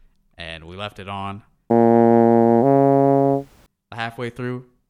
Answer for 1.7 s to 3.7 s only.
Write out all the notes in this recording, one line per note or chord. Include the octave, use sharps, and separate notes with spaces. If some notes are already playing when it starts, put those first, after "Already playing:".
Already playing: A#2
C#3